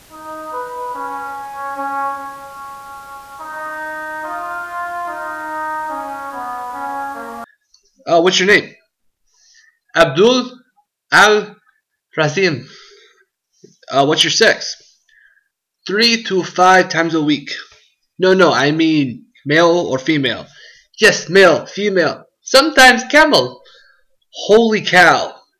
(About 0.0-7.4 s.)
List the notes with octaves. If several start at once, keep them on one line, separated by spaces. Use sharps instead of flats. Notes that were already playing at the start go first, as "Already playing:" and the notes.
D#4
B4
C#4
C#4
C#4
D#4
F4
D#4
C#4
B3
C#4
A#3